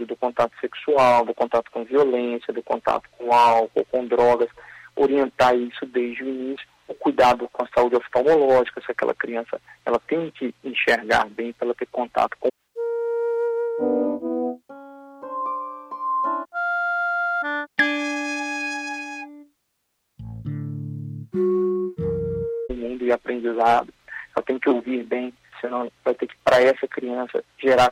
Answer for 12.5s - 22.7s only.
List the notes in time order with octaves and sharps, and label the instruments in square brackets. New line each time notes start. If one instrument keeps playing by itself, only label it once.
[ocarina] A#4
[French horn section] D#2 B3 D4
B3 E4
[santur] C#4
D4 C5
D6
C6
C#4 D4 E4 A5
[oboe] F5
D4
[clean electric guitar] D4 [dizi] G#5 [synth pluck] G#6
[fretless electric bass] A1
A2 D3
[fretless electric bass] G3 [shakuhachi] F#4
[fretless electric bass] C2 F#2 E3 [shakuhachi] A#4